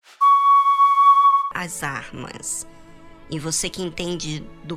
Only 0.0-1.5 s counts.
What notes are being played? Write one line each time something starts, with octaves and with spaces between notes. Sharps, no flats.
C#6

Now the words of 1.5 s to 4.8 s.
as armas. E você que entende do